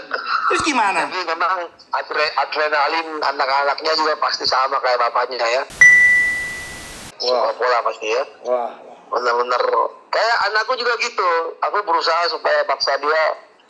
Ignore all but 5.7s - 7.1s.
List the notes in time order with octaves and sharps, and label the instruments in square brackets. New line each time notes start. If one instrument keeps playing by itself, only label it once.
[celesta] B6